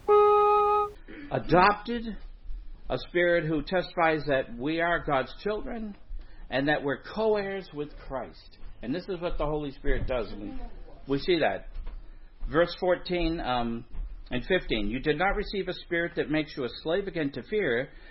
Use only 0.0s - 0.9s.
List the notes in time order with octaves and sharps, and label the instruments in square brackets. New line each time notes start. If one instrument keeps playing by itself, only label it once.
[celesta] G#4 [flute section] G#5 D#6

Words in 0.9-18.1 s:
adopted a spirit who testifies that we are God's children and that we're co heirs with Christ. And this is what the Holy Spirit does. We, we see that. Verse 14 um, and 15 You did not receive a spirit that makes you a slave again to fear,